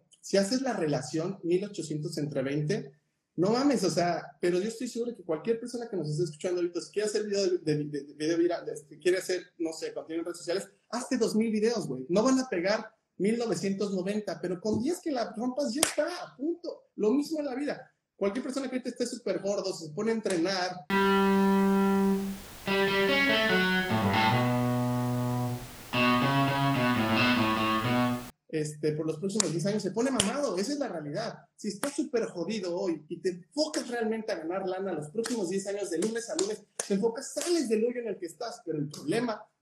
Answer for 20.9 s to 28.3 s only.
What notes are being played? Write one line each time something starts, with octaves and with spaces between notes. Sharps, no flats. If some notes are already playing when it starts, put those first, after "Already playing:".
Already playing: G3
G3
G3
C#4
A3
F#3
A2
G2
A2
B2
B2
C#3
C#3
B2
A2
A2
B2
A2
A2
B2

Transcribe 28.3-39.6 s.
este, por los próximos 10 años, se pone mamado. Esa es la realidad. Si estás súper jodido hoy y te enfocas realmente a ganar lana los próximos 10 años, de lunes a lunes, te enfocas, sales del hoyo en el que estás, pero el problema